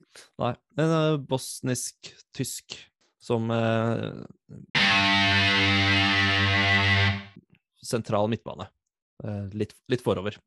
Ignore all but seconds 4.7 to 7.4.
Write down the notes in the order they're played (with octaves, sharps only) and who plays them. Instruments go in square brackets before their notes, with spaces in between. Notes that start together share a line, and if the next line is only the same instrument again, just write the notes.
[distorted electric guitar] E2 G2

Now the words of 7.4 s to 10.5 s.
sentral midtbane. Eh, litt, litt forover.